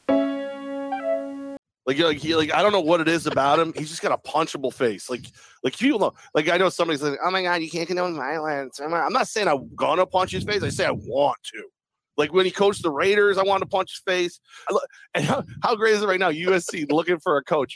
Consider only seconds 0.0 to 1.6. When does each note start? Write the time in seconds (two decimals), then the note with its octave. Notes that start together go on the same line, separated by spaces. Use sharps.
0.09 C#4 E5
0.92 G5
1.00 E5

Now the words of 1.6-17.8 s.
Like, like he like I don't know what it is about him. He's just got a punchable face. Like like people know. Like I know somebody's like, oh my god, you can't condone violence. I'm not, I'm not saying I'm gonna punch his face. I say I want to. Like when he coached the Raiders, I wanted to punch his face. I lo- and how, how great is it right now? USC looking for a coach.